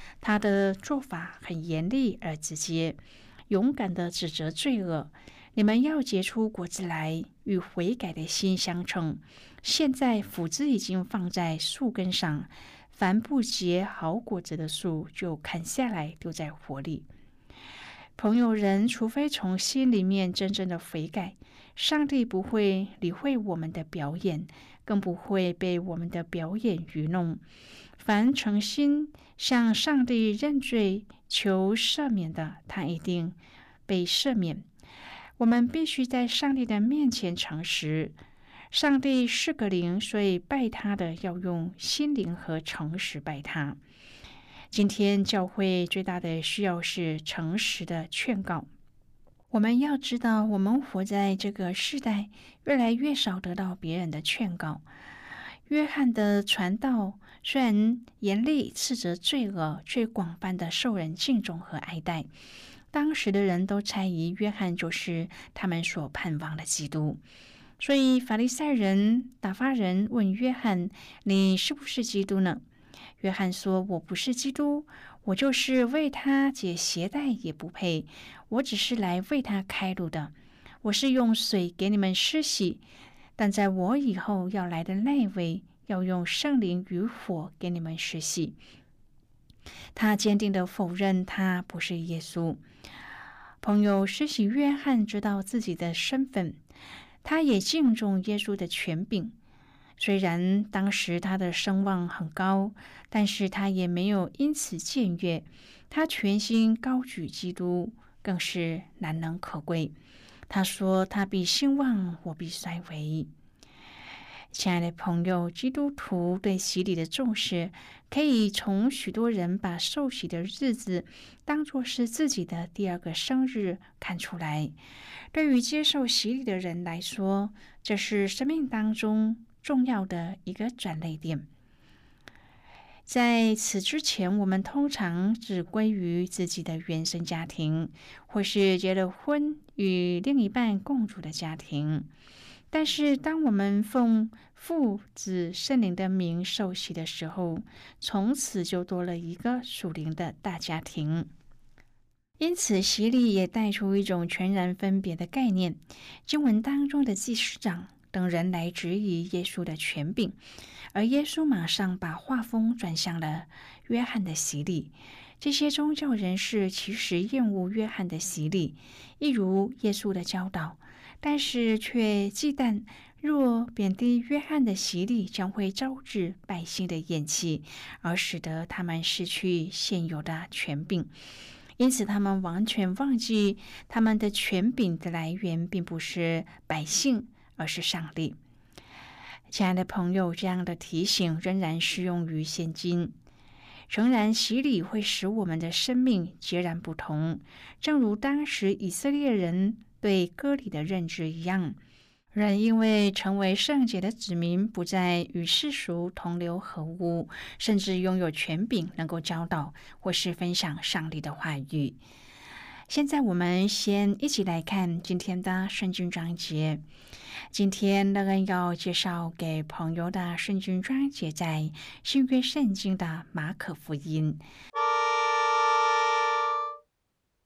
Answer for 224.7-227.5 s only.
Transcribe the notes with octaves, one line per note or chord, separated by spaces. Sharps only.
A4 A#4 D5